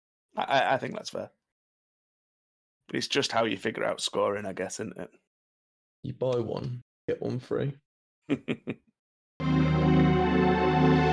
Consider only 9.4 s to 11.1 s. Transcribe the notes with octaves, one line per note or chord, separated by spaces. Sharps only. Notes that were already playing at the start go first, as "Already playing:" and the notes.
Already playing: D#2 D#3 F#3 C4 C5
F#4 F#5
A4 A5